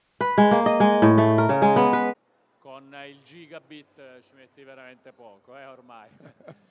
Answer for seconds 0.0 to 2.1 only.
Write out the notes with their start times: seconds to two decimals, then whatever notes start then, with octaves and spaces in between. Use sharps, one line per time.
0.21 B4
0.38 G#3
0.51 A#3
0.66 D#5
0.80 G#3
1.02 A2
1.18 A3
1.38 A#4
1.49 C#3
1.62 G#3
1.76 B3
1.93 B4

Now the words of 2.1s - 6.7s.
con il gigabit eh, ci metti veramente poco, eh, ormai.